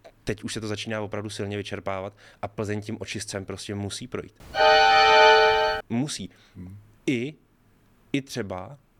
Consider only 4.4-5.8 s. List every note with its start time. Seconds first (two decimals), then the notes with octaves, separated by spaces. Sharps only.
4.56 A4 D#5 G5 F#6